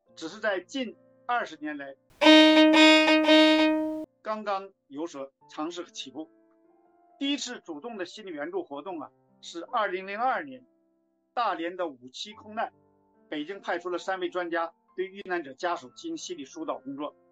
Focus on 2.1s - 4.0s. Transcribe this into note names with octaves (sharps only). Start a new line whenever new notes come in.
D#4
D#4
D#4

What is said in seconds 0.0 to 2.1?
只是在近二十年来